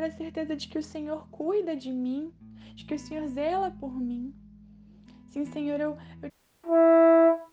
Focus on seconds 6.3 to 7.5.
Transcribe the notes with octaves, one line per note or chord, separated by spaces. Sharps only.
E4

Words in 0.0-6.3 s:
a certeza de que o Senhor cuida de mim, de que o Senhor zela por mim. Sim, Senhor, eu, eu